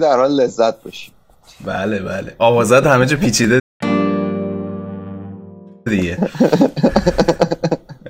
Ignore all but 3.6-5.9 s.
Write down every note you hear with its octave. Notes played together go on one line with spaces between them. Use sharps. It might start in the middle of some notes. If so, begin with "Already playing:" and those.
G2 F3 G3 A#3 D4